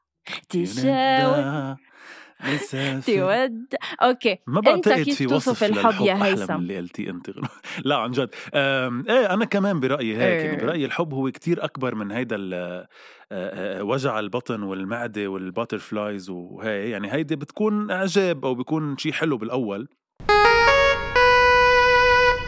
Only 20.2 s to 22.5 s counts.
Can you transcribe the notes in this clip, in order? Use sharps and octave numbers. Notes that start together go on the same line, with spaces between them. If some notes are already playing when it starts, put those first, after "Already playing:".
G#4
A#4
C#5
B4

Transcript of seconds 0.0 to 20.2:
تشاور تود. okay. ما بعتقد في وصف الحب يا أحلى من هيثم اللي قلتيه انت لا عن جد. إيه أنا كمان برأيي هيك يعني. برأيي الحب هو كتير أكبر من هيدا ال- آه، آه، وجع البطن والمعدة وال butterflies وهي. يعني هيدي بتكون إعجاب أو بيكون شيء حلو بالأول.